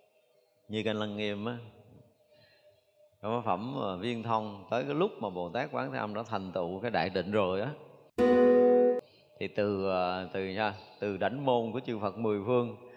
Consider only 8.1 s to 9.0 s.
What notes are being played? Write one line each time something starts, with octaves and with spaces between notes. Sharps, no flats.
G#3 B3 F#4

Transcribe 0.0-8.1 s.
như kênh lăng nghiêm á. Có phẩm ờ, viên thông, tới cái lúc mà bồ tát quán thế âm đã thành tựu cái đại định rồi á,